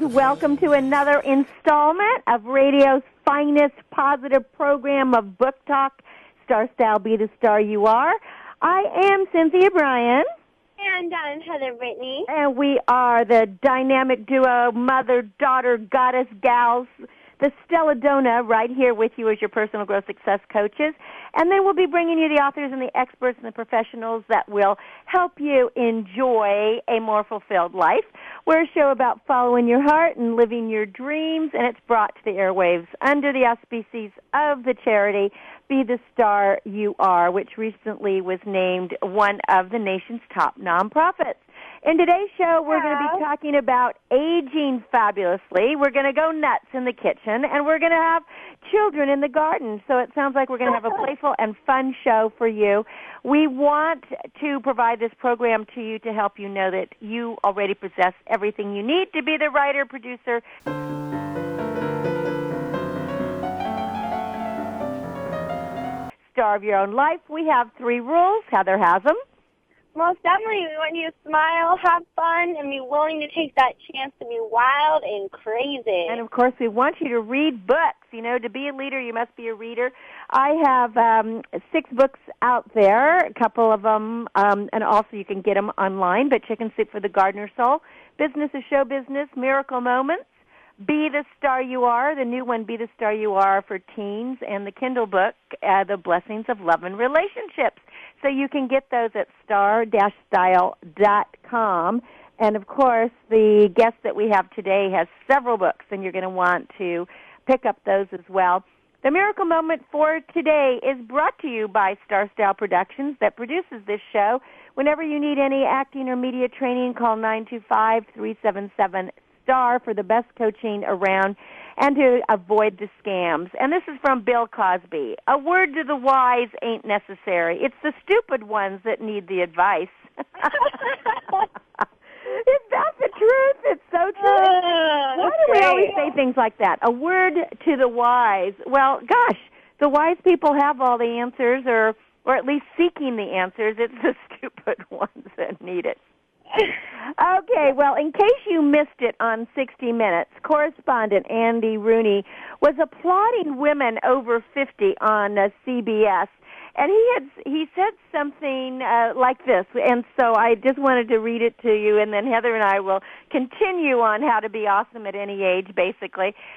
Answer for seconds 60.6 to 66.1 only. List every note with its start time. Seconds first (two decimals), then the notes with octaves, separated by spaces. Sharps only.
60.66 D3 C5
60.89 D3
61.12 G2
61.35 F3 B4
61.58 A3 A#4
61.75 B4
61.81 D3 A#4
62.04 F3 B4
62.15 A#4
62.25 D3 B4
62.51 G#1
62.74 F#2 C5
62.96 G#1
63.08 C#5
63.20 F#2
63.43 G2 F#5
63.60 A3 G5
63.77 G5
63.88 A3
63.95 G#5
64.03 F5
64.11 A3 F#5
64.34 A3
64.40 F5
64.45 E5
64.57 G2
64.80 C3 D5
65.03 F1
65.15 C#5
65.26 E2
65.33 D#5
65.49 C3 F5
65.73 C3 F5
65.84 F#5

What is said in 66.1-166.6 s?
star of your own life. We have three rules. Heather has them. Most definitely, we want you to smile, have fun, and be willing to take that chance to be wild and crazy. And of course, we want you to read books. You know, to be a leader, you must be a reader. I have um, six books out there, a couple of them, um, and also you can get them online. But Chicken Soup for the Gardener Soul, Business is Show Business, Miracle Moments, Be the Star You Are, the new one, Be the Star You Are for teens, and the Kindle book, uh, The Blessings of Love and Relationships. So you can get those at star-style.com. And of course, the guest that we have today has several books, and you're going to want to pick up those as well. The miracle moment for today is brought to you by Star Style Productions that produces this show. Whenever you need any acting or media training, call 925-377-STAR for the best coaching around and to avoid the scams. And this is from Bill Cosby. A word to the wise ain't necessary. It's the stupid ones that need the advice. is that the truth? It's so true. Uh, Why do we always say things like that? A word to the wise. Well, gosh, the wise people have all the answers or or at least seeking the answers. It's the stupid ones that need it. Okay, well, in case you missed it on 60 Minutes, correspondent Andy Rooney was applauding women over 50 on uh, CBS. And he had he said something uh, like this, and so I just wanted to read it to you, and then Heather and I will continue on how to be awesome at any age, basically.